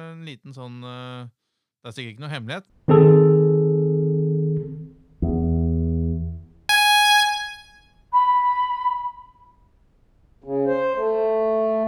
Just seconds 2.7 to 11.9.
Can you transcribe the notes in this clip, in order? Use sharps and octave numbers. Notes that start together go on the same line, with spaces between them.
D#3 C4 G#4 A4
E2
G#5
B5
C#3
C5
A3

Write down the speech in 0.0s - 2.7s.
en liten sånn uh, Det er sikkert ikke noe hemmelighet,